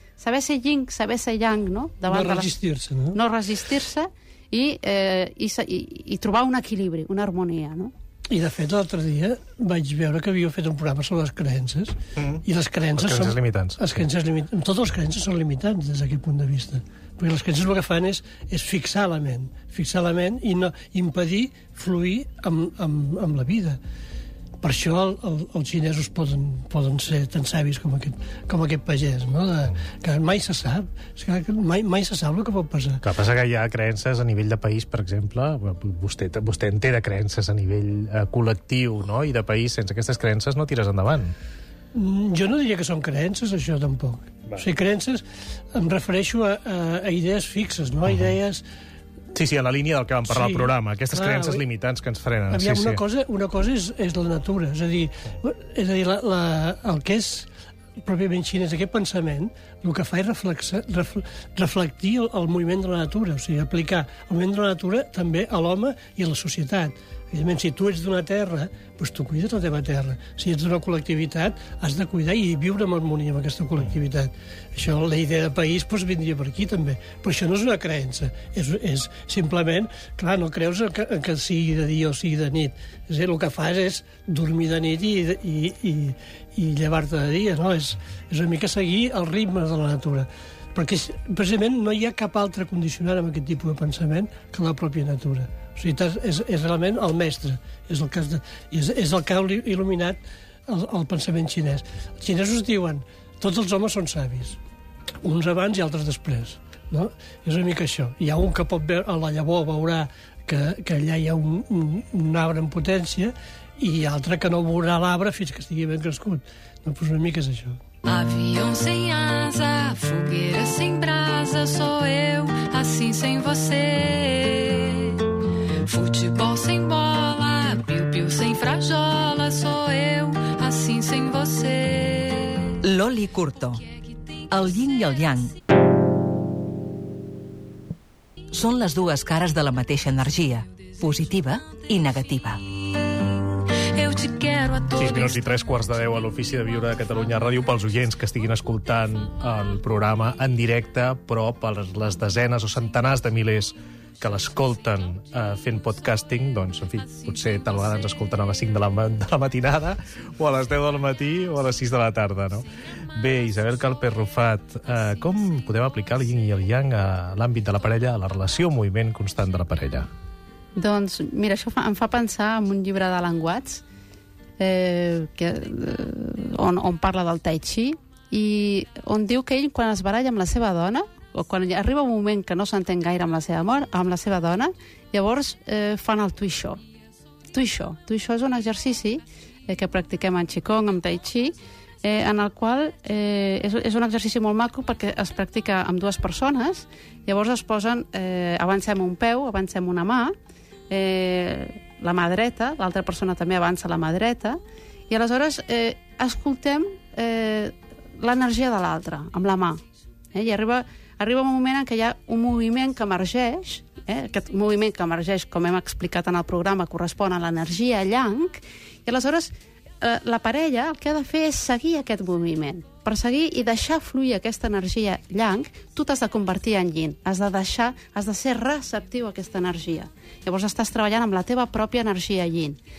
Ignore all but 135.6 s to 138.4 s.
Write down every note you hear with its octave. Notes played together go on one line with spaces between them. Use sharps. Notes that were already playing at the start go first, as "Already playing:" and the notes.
G#2 C3 F3 G3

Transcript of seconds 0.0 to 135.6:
saber ser yin, saber ser yang, no? No de les- resistir-se, no? No resistir-se i, eh, i, i, i trobar un equilibri, una harmonia, no? I, de fet, l'altre dia vaig veure que havíeu fet un programa sobre les creences, Mm. i les creences Les creences són... limitants. Les creences limitants. Totes les creences són limitants des d'aquest punt de vista. Perquè les creences el que fan és, és fixar la ment, fixar la ment i no impedir fluir amb, amb, amb la vida. Per això el, el, els xinesos poden, poden ser tan savis com aquest, com aquest pagès, no? De, que mai se sap, és que mai, mai se sap el que pot passar. Que passa que hi ha creences a nivell de país, per exemple, vostè, vostè en té de creences a nivell eh, col·lectiu no? i de país, sense aquestes creences no tires endavant. Mm, Jo no diria que són creences, això, tampoc. Va. O sigui, creences em refereixo a, a, a idees fixes, no? A idees... Sí, sí, a la línia del que vam parlar Sí. al programa, aquestes Clar, creences limitants que ens frenen. Aviam, sí, una, sí. cosa, una cosa és, és la natura, és a dir, és a dir la, la, el que és pròpiament xinès, aquest pensament, el que fa és reflexa, ref, reflectir el, el moviment de la natura, o sigui, aplicar el moviment de la natura també a l'home i a la societat. Evidentment, si tu ets d'una terra, doncs tu cuides la teva terra. Si ets d'una col·lectivitat, has de cuidar i viure en harmonia amb aquesta col·lectivitat. Això, la idea de país, doncs, vindria per aquí també. Però això no és una creença, és, és simplement, clar, no creus que, que sigui de dia o sigui de nit. És dir, el que fas és dormir de nit i, i, i, i llevar-te de dia, no? És, és una mica seguir els ritmes de la natura perquè precisament no hi ha cap altre condicionant amb aquest tipus de pensament que la pròpia natura. O sigui, és, és realment el mestre, és el que, de, és, és el que ha il- il·luminat el, el pensament xinès. Els xinesos diuen tots els homes són savis, uns abans i altres després. No? És una mica això. Hi ha un que pot veure, a la llavor veurà que, que allà hi ha un, un, un arbre en potència i altre que no veurà l'arbre fins que estigui ben crescut. No, doncs una mica és això. Avião sem asa, fogueira sem brasa, sou eu, assim sem você. Futebol sem bola, piu-piu sem frajola, sou eu, assim sem você. Loli Curto. El yin i el yang